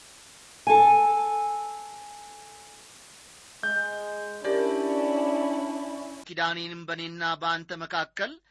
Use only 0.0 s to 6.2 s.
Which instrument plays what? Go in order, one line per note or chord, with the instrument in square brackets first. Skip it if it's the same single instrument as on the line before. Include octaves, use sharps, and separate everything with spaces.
[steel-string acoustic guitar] A4 G#5
[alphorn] G#3 [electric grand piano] G6
[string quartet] C#4 E4 [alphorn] D4 [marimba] G4 A#4 [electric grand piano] D5